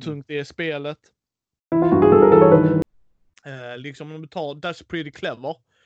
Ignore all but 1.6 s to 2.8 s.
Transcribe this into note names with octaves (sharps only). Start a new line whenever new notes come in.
E3 E4
F4
G2 F#4
G#4
G2 A4
A#4
E3 A4
C#5
D#3 B4